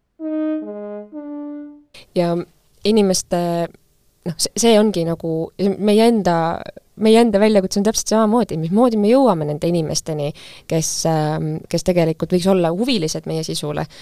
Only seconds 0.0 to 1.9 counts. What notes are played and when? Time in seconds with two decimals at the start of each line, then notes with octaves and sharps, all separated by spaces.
0.20 D#4
0.62 G#3
1.14 D4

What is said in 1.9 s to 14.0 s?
ja inimeste noh, see ongi nagu meie enda, meie enda väljakutse on täpselt samamoodi, mismoodi me jõuame nende inimesteni, kes, ähm, kes tegelikult võiks olla huvilised meie sisule,